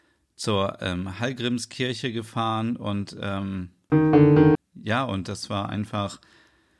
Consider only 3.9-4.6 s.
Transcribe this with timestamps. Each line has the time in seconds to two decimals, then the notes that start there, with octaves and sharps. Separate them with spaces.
3.92 D#3
4.13 D3
4.36 D#3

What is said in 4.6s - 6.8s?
ja und das war einfach